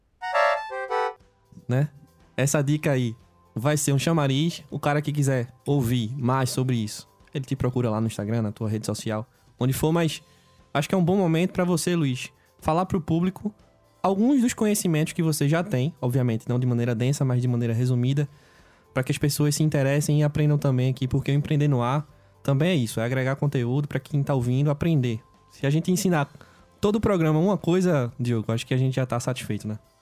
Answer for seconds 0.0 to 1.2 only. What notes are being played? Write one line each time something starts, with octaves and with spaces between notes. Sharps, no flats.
F#5 A#5
C#5 D5 E5 F5 A5 A#5
A5
G4 C5
G4 A4 B4 F#5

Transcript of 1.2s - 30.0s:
né? Essa dica aí vai ser um chamariz. O cara que quiser ouvir mais sobre isso, ele te procura lá no Instagram, na tua rede social, onde for, mas acho que é um bom momento pra você, Luiz, falar pro público alguns dos conhecimentos que você já tem, obviamente não de maneira densa, mas de maneira resumida, para que as pessoas se interessem e aprendam também aqui, porque o empreender no ar também é isso, é agregar conteúdo para quem tá ouvindo aprender. Se a gente ensinar todo o programa uma coisa, Diogo, acho que a gente já tá satisfeito, né?